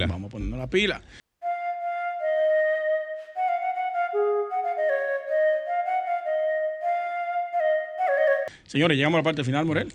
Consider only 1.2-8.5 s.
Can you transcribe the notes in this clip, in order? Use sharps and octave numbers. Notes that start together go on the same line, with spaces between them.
F5
F5
D#5
F#5
F5
F#5
F#5
F5
G#4
F#5
F5
D#5
C#5
D#5
F5
F#5
F5
D#5
F5
F5
D#5
F#5
C#5
D#5
C#5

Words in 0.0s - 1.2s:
vamos a ponernos la pila.